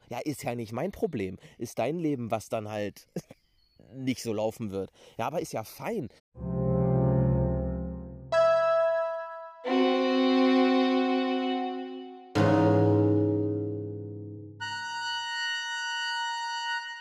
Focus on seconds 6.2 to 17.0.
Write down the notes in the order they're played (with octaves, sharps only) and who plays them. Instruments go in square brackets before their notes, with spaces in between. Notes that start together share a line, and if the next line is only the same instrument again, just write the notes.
[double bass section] C#2 C3 F3
[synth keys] E5 B5 E6 G#6
[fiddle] C4 F#4
[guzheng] G#2 C#3 E3 C#4
[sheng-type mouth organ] A#5 F#6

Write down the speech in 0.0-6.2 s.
Ja, ist ja nicht mein Problem. Ist dein Leben, was dann halt nicht so laufen wird. Ja, aber ist ja fein.